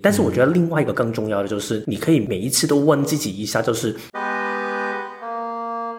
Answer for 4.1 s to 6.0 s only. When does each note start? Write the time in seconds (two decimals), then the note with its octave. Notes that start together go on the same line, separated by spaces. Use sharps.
4.14 G#3 B3 G4 B4 D#5
5.21 A#3